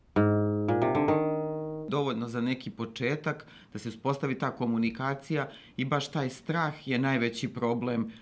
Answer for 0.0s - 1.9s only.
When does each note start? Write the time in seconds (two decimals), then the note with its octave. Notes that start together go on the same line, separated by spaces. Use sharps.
0.16 G#2
0.68 A#2
0.82 C3
0.95 D3
1.08 D#3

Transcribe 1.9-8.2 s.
dovoljno za neki početak da se uspostavi ta komunikacija i baš taj strah je najveći problem